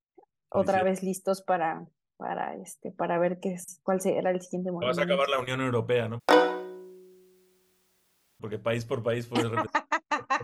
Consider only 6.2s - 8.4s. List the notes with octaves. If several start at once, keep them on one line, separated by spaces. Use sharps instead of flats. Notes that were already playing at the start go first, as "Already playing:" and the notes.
F#3 D#4 B4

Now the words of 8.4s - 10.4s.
Porque país por país puedes